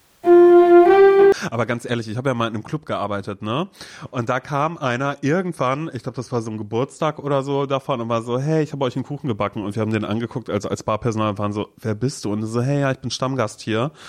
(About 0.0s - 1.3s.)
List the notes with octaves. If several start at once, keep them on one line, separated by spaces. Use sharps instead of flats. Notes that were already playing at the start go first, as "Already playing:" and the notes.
F4
G4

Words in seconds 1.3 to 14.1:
Aber ganz ehrlich, ich habe ja mal in einem Club gearbeitet, ne? Und da kam einer irgendwann, ich glaube, das war so ein Geburtstag oder so davon und war so, hey, ich habe euch einen Kuchen gebacken und wir haben den angeguckt, also als Barpersonal waren so, wer bist du? Und so, hey, ja, ich bin Stammgast hier.